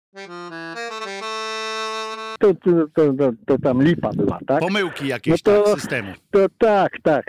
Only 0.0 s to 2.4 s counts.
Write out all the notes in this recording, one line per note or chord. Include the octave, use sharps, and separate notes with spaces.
G3
F3
E3
A#3
A3
A3
G3
A3
A3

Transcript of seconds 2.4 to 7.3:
to, to, to, to, to tam lipa była, tak? Pomyłki jakieś No to- tak, systemu. To tak, tak,